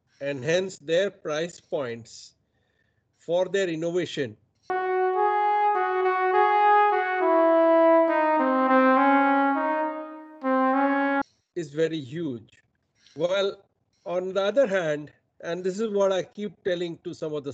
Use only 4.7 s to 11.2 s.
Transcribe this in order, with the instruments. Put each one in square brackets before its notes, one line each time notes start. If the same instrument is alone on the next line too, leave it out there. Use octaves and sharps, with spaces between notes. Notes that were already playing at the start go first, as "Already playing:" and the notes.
Already playing: [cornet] F#4
G#4
F#4
F#4
G#4
F#4
E4
D#4
C4
C4
C#4
D#4
C4
C#4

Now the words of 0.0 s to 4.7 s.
and hence their price points for their innovation